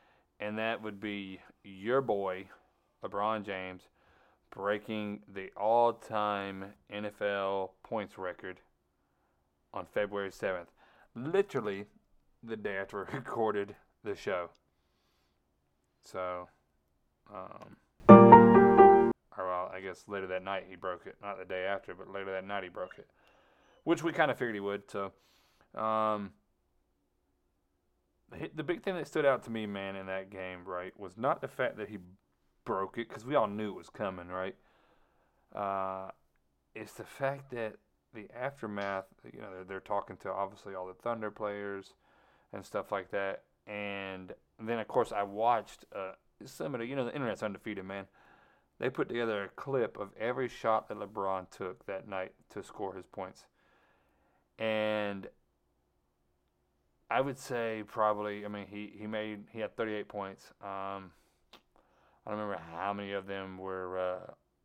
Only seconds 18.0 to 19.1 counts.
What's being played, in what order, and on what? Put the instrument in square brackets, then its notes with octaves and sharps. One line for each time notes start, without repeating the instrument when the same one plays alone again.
[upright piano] A#2 G3 A#3 D5 D6
A#4 A#5
G4 G5
G4 G5